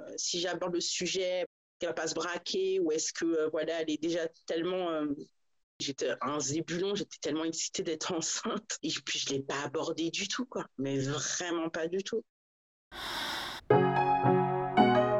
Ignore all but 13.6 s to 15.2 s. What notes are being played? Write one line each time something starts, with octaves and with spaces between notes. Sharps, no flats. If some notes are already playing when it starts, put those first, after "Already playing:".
C#3 F#3 G#4
G#5
C#3 F#3
B2 G#3 F#5
D#5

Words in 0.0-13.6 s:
si j'aborde le sujet, qu'elle va pas se braquer, ou est-ce que voilà, elle est déjà tellement J'étais un zébulon, j'étais tellement excitée d'être enceinte. Et puis je ne l'ai pas abordé du tout, quoi. Mais vraiment pas du tout.